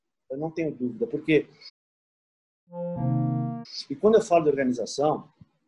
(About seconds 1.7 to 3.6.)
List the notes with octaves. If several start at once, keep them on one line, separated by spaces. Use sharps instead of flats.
F3
C3 D#3 A#3